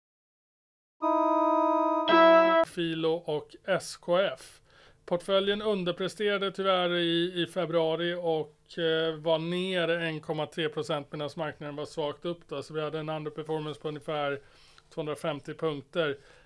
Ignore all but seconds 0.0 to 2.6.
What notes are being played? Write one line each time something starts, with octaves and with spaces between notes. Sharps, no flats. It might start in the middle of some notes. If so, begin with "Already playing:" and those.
D#4 E4 D#6
F#3 E4 E5